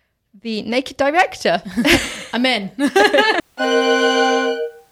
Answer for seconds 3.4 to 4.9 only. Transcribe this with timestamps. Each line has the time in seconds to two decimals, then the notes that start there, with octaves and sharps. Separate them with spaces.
3.59 C4 A#4 D#5 G5 F#6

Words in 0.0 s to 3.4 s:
the naked director. I'm in.